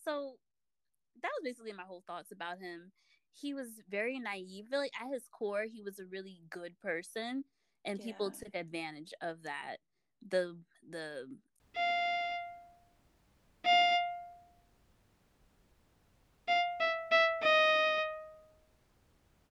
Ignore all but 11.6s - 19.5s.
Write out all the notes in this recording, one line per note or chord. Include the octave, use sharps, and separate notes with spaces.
F5
F5
F5
E5
E5
D#5